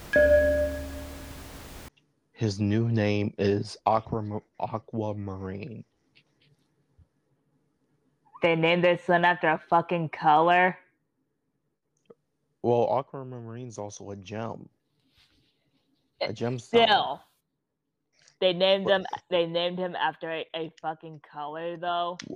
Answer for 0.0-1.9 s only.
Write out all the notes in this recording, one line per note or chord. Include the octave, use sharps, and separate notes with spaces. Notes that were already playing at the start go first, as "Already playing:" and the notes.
D2 G#6